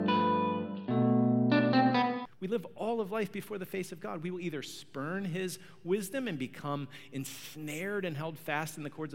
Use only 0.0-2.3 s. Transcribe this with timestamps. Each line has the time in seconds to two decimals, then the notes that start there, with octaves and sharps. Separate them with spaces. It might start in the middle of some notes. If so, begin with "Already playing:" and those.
Already playing: G2 F3 A3
0.08 B4
0.88 B2 A3
1.52 D4
1.73 C4
1.94 B3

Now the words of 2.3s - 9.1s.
We live all of life before the face of God. We will either spurn his wisdom and become ensnared and held fast in the cords